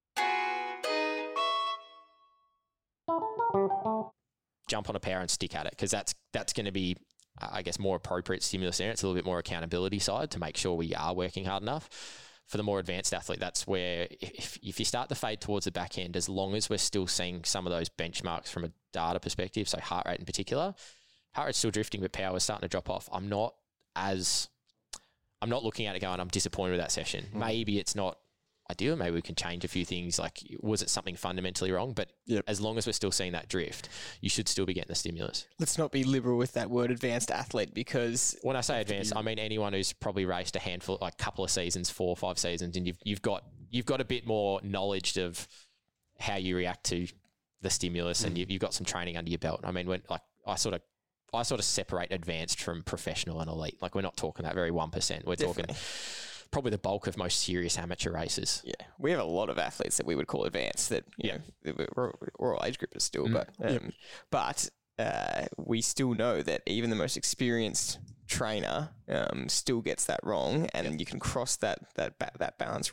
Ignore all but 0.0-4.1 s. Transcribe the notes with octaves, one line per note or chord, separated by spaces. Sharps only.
B3 F4 F#4 G#4
D#4 G#4 B4 D#5
E5 C#6
E4
A4
A#4
G3
G5
A3